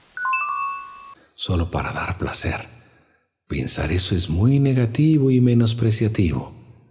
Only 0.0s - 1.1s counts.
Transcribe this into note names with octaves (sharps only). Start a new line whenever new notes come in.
F#6
C6
E7
D6
C#6